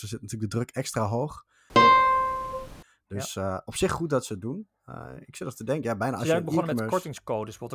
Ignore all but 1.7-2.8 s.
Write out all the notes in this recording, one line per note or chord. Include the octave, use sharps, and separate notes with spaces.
C5